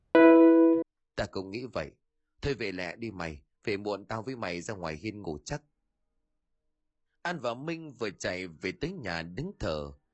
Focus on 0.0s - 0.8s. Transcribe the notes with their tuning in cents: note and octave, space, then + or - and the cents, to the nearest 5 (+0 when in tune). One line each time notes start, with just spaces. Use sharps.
E4 +0 B4 +0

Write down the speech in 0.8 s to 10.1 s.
Ta cũng nghĩ vậy. Thôi về lẹ đi mày, về muộn tao với mày ra ngoài hiên ngủ chắc. An và Minh vừa chạy về tới nhà đứng thở.